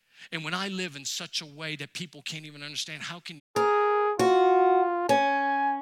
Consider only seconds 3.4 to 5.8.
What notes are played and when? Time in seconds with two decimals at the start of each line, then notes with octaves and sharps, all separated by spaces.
3.56 G#4 A#4
4.19 F4 F#4
5.09 C#4 G#5